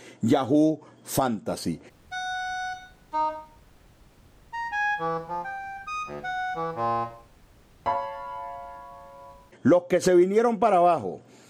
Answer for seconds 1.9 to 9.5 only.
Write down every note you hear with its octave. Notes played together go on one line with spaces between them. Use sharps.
F#5
D#4
A#5
G#5
E3
F3
G5
D#6
D2
F#5
E3
A#2
C#5 F5 A5 B5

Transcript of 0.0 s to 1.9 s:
Yahoo Fantasy.